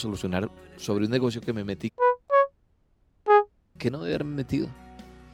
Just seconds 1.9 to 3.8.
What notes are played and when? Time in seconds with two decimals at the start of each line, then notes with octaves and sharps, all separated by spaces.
2.00 B4
2.32 C#5
3.28 G#4